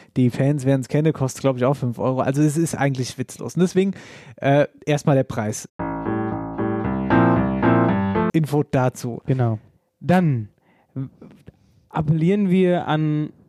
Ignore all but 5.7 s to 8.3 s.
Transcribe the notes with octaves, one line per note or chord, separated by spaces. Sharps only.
A1
A2 G3
A1
A2 G3
C2
A#2 F3 C4 E4
C2
A#2 F3 C4 E4
G2
F3 A3